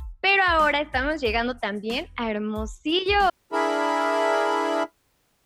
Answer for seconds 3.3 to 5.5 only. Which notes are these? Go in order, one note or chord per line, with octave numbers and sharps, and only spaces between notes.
D4 E4 G#4 A#4 E5 B5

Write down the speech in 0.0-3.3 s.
Pero ahora estamos llegando también a Hermosillo.